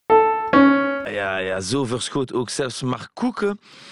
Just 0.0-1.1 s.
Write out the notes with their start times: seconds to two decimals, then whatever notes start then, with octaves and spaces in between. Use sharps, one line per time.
0.10 A4
0.53 C#4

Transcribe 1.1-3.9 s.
ja, ja, zo verschoot ook zelfs Mark Koeken.